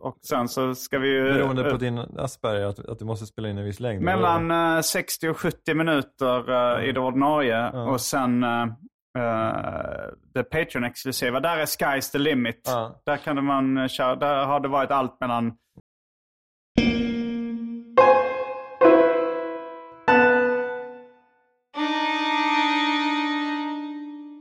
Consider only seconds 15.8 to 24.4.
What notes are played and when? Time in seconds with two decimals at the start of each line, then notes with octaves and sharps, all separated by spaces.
16.78 A#3
17.97 C5 G#5
18.81 E4 B4 C5
20.08 B3 A5 F#6
21.76 D4 D#4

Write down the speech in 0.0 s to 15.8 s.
Och sen så ska vi ju... Beroende på din Asperger, att, att du måste spela in en viss längd. Mellan eh, 60 och 70 minuter i det ordinarie. Och sen eh, det Patreon-exklusiva. Där är Sky's the limit. Ja. Där, kan man köra, där har det varit allt mellan